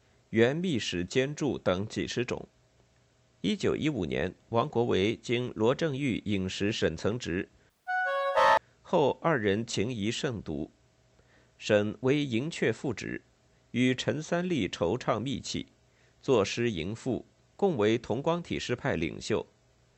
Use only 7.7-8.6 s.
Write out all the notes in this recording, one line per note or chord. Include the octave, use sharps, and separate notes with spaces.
F#5
C#5
C5 C#5 D#5 E5 A5 A#5